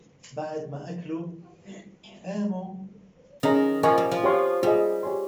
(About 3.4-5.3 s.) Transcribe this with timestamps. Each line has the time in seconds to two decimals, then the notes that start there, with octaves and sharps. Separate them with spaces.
3.43 D#3 C#4 G#4 D#5 A#5
3.83 F3 A#4 D#5 G#5 C#6
3.98 G3
4.12 F3
4.24 G4 C#5 F5 C6
4.63 G3 F4 G#4 D#5
5.03 G4 C#5 G#5 C6